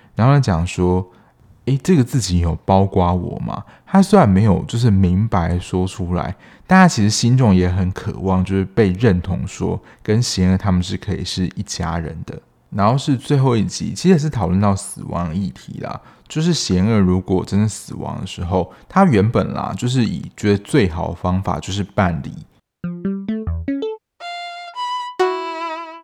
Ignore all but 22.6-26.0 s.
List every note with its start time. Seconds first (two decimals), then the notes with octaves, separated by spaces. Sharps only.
22.84 F3
23.05 G3
23.29 A3
23.47 E2
23.68 C#4
23.82 A4
24.21 F5
24.76 B5
25.19 E4 F#4